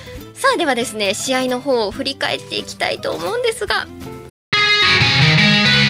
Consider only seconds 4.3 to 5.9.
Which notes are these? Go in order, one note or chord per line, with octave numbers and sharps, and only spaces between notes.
G#4
F#4 G#4
C3 G#5
D#3
G#3
C#2 B4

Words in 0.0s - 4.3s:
さあではですね試合の方を振り返っていきたいと思うんですが